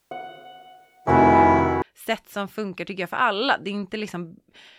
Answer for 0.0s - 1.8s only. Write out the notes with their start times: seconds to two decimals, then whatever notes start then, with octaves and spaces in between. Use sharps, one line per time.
0.11 F#5
1.07 F1 D#3 E4 F#4 G#5 A#5 B5 E6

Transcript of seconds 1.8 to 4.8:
sätt som funkar tycker jag för alla. Det är inte liksom